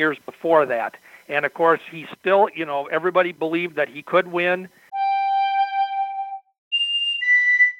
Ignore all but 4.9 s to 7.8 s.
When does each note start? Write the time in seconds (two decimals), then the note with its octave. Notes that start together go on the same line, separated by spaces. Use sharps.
4.93 G5
6.73 F7
7.21 B6